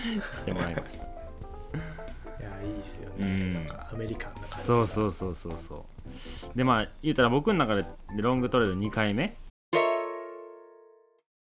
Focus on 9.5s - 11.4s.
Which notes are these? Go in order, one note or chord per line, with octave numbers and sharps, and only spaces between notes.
F4 A4 A#4 C#5 D#5 E5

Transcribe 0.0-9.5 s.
してもらいましたいやいいっすよね。うん。なんかアメリカンな感じそうそうそうそうそう。でまあ言うたら僕の中で ロングトレイル2回目